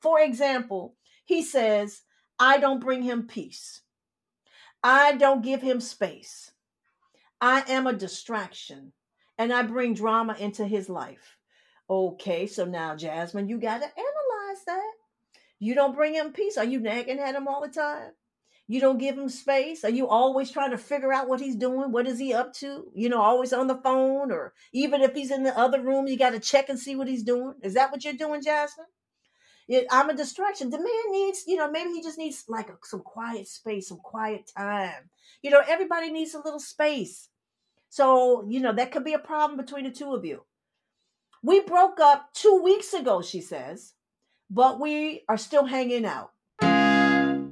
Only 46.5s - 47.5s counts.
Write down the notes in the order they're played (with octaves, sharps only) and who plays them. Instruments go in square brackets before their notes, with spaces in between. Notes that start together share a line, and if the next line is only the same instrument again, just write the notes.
[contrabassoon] C#2 [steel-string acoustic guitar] G#3 [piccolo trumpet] G#4 [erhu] F5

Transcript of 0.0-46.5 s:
For example, he says, I don't bring him peace. I don't give him space. I am a distraction and I bring drama into his life. Okay, so now, Jasmine, you got to analyze that. You don't bring him peace. Are you nagging at him all the time? You don't give him space? Are you always trying to figure out what he's doing? What is he up to? You know, always on the phone, or even if he's in the other room, you got to check and see what he's doing. Is that what you're doing, Jasmine? It, I'm a distraction. The man needs, you know, maybe he just needs like a, some quiet space, some quiet time. You know, everybody needs a little space. So, you know, that could be a problem between the two of you. We broke up two weeks ago, she says, but we are still hanging out